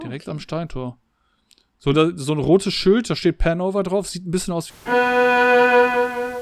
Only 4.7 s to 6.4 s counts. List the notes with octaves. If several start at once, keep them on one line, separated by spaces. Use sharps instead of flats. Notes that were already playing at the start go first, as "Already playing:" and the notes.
B3 B4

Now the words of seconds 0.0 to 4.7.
Direkt okay. am Steintor. So, da, so ein rotes Schild, da steht Pan over drauf, sieht ein bisschen aus